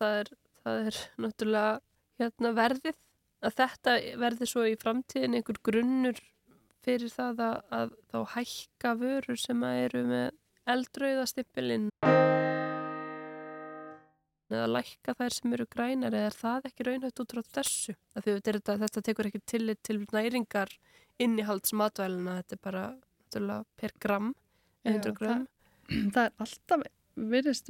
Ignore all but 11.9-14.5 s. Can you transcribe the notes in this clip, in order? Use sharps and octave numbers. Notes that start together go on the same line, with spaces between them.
D#3 C4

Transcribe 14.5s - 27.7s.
eða lækka þær sem eru grænar eða er það ekki raunhægt út frá þessu? Þetta, þetta tekur ekki tillit til næringar innihalds matvæluna, þetta er bara náttúrulega per gram, 100 gram. Það, það er alltaf, virðist